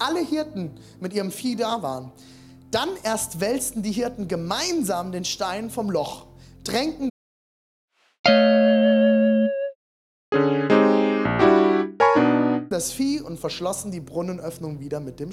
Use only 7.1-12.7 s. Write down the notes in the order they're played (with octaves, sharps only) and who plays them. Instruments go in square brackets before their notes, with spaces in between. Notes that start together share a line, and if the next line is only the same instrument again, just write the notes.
[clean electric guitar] A3 D#5 F5 [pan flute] C#5
[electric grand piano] D3 C#4 G#4
G#3 C4 D#4 G4 C#5
A#1
G3 D4 E4 F#4 G4
A#4 C#5 G#5 A5 B5 C#6
B2 B3 D4 D#4